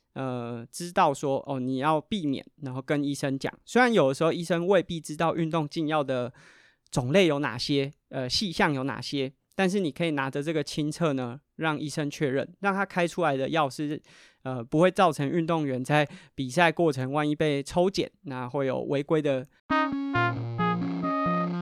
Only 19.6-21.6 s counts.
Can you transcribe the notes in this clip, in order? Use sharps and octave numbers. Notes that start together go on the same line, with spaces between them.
C#4 D#4
C#4
A#2 F4
A#2
F3 G#4
C#4
C#4 D#5
F3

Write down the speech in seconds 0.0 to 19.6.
呃知道说哦你要避免，然后跟医生讲。虽然有的时候医生未必知道运动禁药的。种类有哪些？呃，细项有哪些？但是你可以拿着这个清册呢，让医生确认，让他开出来的药是，呃，不会造成运动员在比赛过程万一被抽检，那会有违规的